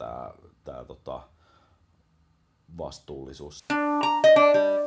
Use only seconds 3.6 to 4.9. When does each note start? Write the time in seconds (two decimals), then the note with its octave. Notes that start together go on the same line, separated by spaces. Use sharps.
3.70 D4
4.03 A#5
4.24 D#5
4.36 D4
4.54 G3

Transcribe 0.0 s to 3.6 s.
tämä tää, tota, vastuullisuus